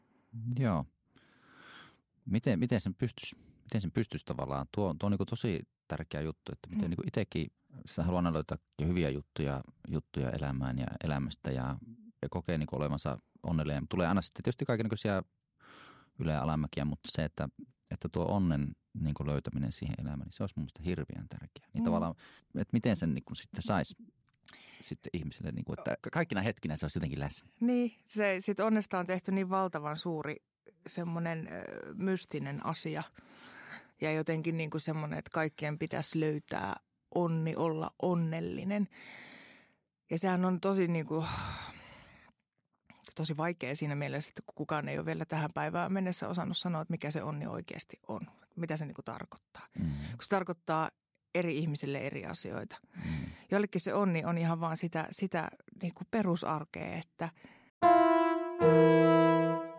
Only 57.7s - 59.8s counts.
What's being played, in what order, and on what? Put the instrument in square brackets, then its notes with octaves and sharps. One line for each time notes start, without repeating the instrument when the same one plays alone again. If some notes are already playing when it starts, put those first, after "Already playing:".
[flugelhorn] E4 [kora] F4
[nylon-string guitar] E3 A#4 A5 [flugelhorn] E4